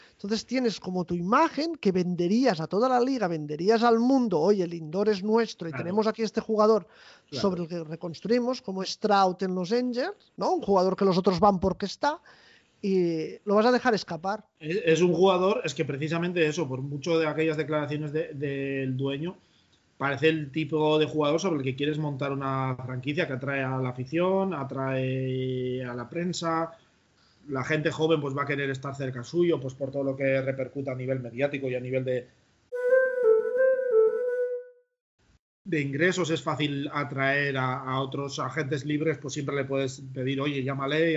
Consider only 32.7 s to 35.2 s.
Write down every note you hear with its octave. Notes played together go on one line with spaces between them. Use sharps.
B4
C5
B4
A4
B4
B4
C5
B4
A4
B4
B4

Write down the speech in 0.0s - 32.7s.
Entonces tienes como tu imagen que venderías a toda la liga, venderías al mundo, oye, el indoor es nuestro y Claro. tenemos aquí este jugador Claro. sobre el que reconstruimos, como Strout en los Angels, ¿no? Un jugador que los otros van porque está, y lo vas a dejar escapar. Es, es un jugador, es que precisamente eso, por mucho de aquellas declaraciones de- del dueño, parece el tipo de jugador sobre el que quieres montar una franquicia que atrae a la afición, atrae a la prensa. La gente joven pues va a querer estar cerca suyo, pues por todo lo que repercuta a nivel mediático y a nivel de,